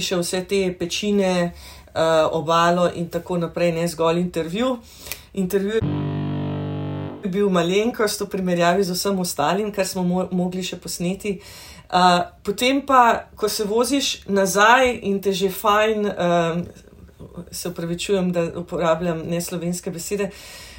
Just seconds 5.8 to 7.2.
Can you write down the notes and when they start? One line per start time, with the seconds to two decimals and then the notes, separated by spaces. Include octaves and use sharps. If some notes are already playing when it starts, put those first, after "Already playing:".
5.82 G2 D3 G3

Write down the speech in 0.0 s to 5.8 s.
še vse te pečine, uh, obalo in tako naprej, ne zgolj intervju. Intervju